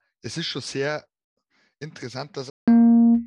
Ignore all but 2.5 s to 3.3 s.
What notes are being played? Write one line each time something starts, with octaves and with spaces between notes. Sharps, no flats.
A#3